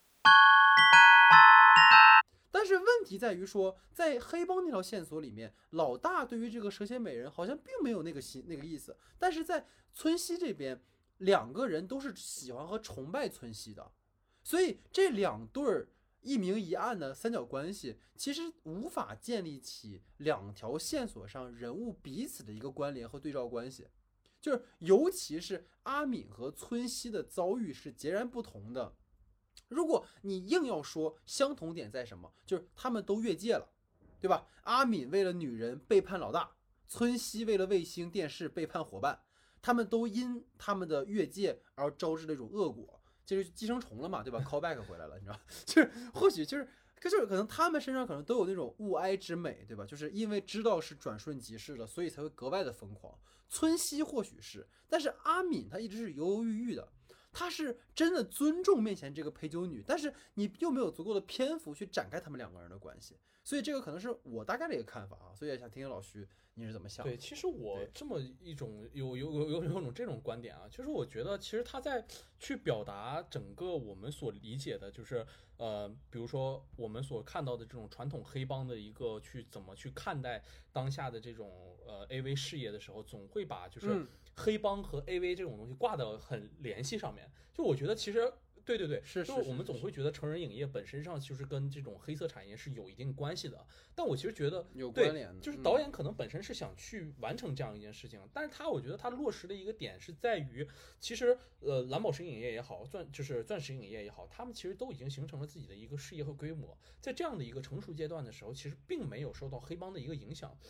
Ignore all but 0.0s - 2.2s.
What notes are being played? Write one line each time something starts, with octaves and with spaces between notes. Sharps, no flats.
A5 C#6 F#6 G#6 G7
B6 G7
A#5 F#6 G#6 D#7 G7
A5 A#5 C6 E6 A6
A#6 F7
A5 E6 G6 E7